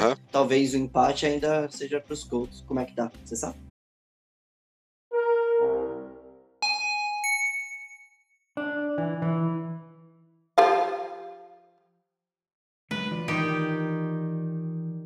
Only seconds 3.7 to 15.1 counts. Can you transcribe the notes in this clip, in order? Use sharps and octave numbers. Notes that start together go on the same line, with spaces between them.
A#4
C2
G#5
C#7
D4
E3
E3
F3 G4 F5
D3 F#3 G#3 B4
E3 F4 D5
D#3 D#4 G4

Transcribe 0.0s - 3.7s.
Aham. Talvez o empate ainda seja para os Colts. Como é que tá? Você sabe?